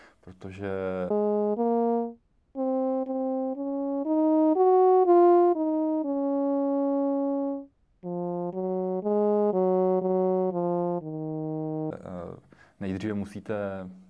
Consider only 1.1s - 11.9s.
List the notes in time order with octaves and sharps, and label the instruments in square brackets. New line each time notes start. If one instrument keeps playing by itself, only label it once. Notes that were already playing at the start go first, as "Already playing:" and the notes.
Already playing: [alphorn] G#3
A#3
C4
C4
C#4
D#4
F#4
F4
D#4
C#4
F3
F#3
G#3
F#3
F#3
F3
D#3